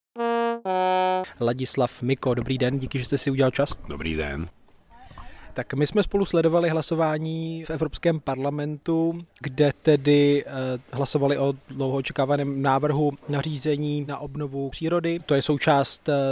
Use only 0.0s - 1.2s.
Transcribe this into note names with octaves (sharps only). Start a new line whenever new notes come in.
A#3
F#3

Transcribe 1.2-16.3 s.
Ladislav Miko. Dobrý den, díky, že jste si udělal čas. Dobrý den. Tak my jsme spolu sledovali hlasování v Evropském parlamentu, kde tedy eh, hlasovali o dlouho očekávaném návrhu nařízení na obnovu přírody. To je součást eh,